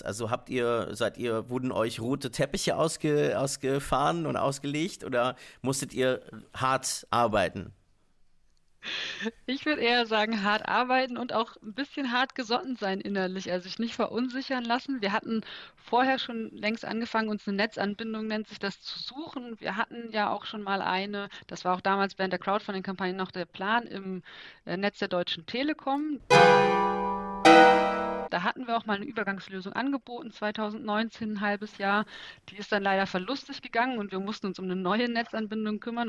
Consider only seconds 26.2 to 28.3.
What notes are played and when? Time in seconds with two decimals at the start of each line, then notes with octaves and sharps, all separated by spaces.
26.30 F3 G3 G#4 B4
27.45 G3 A#3 E4 B4 D#5 G5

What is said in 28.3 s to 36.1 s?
Da hatten wir auch mal eine Übergangslösung angeboten, 2019, ein halbes Jahr. Die ist dann leider verlustig gegangen und wir mussten uns um eine neue Netzanbindung kümmern